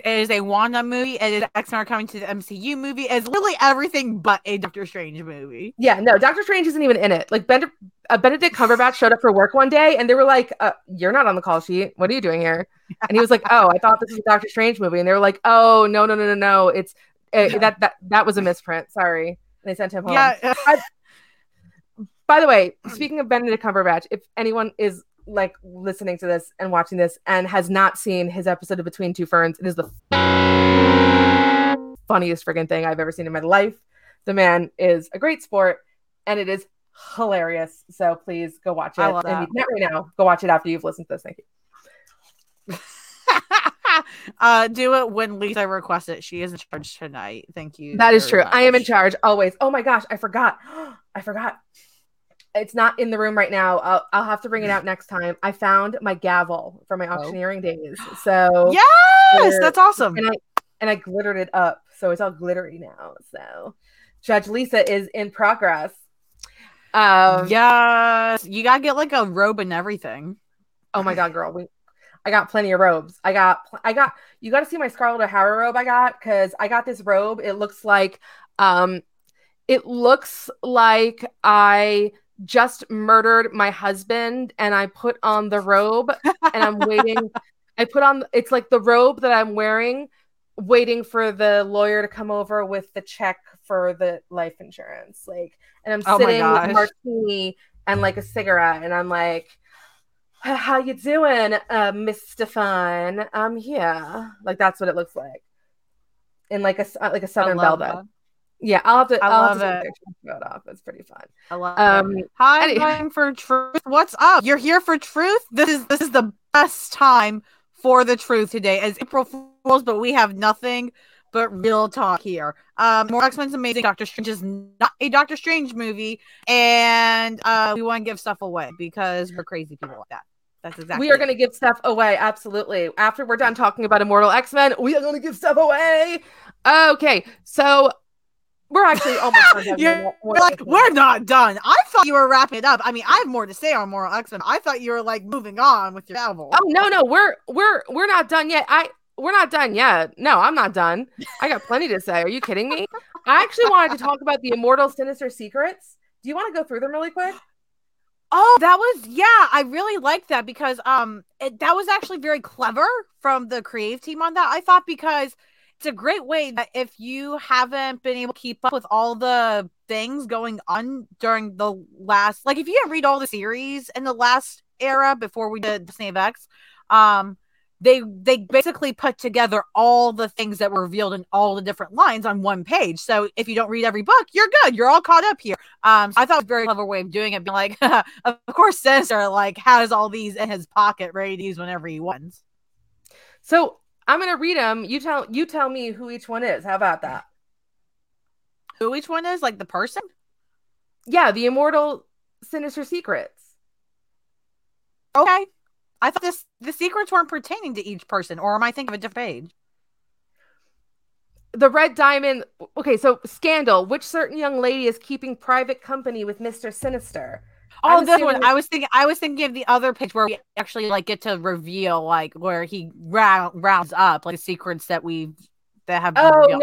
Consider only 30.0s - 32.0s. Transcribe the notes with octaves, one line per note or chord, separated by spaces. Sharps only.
F#2 C#4 B4
C4 A#4